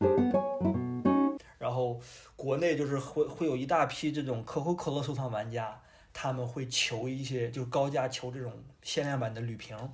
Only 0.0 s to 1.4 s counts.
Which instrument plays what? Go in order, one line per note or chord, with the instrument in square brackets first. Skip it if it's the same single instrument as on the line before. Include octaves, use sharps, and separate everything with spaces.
[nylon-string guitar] D4 G4 G#4 C5
B3 F#5
C#5 G#5
F#3 E4
B2
C#4 D#4 F#4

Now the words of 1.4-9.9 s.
然后国内就是会会有一大批这种可口可乐收藏玩家，他们会求一些就高价求这种限量版的铝瓶。